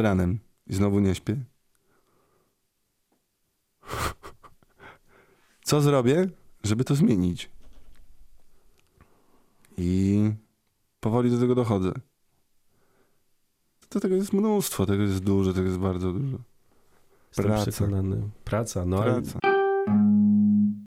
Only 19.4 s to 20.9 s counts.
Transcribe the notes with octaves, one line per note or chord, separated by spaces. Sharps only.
G4
G#2